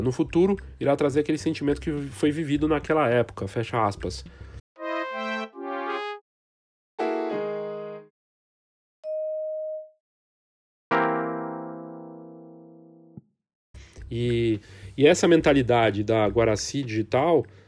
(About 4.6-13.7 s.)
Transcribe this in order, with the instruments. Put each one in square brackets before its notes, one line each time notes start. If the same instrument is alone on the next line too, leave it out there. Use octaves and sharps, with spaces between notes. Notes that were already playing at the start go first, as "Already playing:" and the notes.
[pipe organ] E4 D#5 [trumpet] C5
[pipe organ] A3 E5 G5
C#4 F4 G4
[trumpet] G#4
[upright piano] A#3 E4 F#4 G#4 A4
D#3 G#3 D#4 G#4
[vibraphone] D#5
[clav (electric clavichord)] E3 A#3 C4 G4 A#4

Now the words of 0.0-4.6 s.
No futuro, irá trazer aquele sentimento que foi vivido naquela época, fecha aspas.